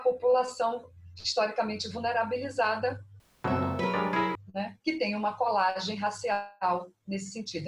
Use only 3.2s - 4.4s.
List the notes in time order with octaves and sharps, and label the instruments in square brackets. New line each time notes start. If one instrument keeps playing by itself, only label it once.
[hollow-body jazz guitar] C#2 F#2 C4 [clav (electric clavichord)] B2 F#3 [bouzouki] A4 E5
[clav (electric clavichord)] A#2
[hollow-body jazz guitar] F#3 [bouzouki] A#4 B4
[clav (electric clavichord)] G2 G#3 D5
[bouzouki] E4 [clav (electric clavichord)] G#4 A#4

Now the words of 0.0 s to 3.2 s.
população historicamente vulnerabilizada,